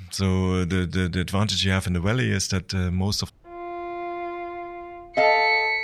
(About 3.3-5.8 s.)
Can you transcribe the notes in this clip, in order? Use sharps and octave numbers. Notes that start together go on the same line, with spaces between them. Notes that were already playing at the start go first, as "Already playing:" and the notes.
F4
A4 D#5 F5 A5 B6 C#7